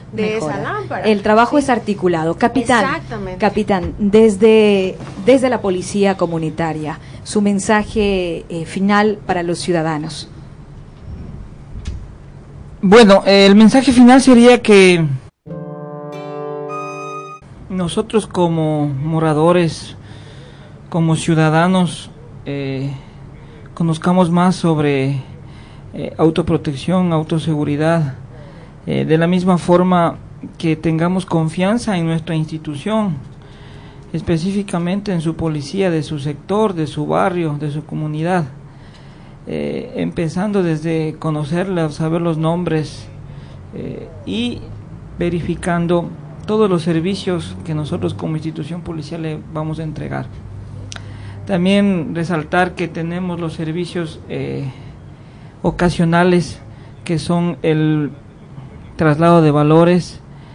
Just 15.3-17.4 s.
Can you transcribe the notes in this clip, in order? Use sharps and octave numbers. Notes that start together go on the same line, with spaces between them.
D3 D#3 F3 C5
G4 A4
D#6